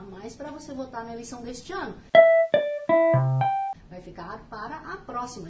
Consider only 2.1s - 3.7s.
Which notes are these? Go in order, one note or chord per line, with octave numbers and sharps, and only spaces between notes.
E5
D5
E4
C3
G5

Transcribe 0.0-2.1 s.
mais para você votar na eleição deste ano.